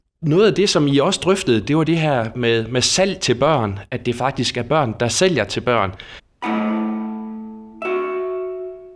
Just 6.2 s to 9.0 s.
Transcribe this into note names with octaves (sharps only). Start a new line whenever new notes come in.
A3 E4 F#5 B5
F#4 E5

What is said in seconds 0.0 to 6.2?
noget af det, som I også drøftede, det var det her med, med salg til børn, at det faktisk er børn, der sælger til børn.